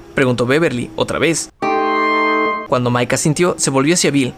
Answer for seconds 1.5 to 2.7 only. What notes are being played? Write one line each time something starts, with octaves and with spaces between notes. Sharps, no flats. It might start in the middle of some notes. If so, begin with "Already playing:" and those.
A3 D#4 G4 C6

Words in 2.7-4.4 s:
Cuando Mike asintió, se volvió hacia Bill.